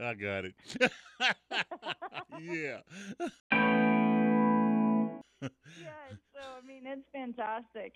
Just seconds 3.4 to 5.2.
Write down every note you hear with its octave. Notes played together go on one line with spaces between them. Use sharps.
E3 A3 B3 C#4 G5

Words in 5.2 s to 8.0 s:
yeah, so I mean it's fantastic.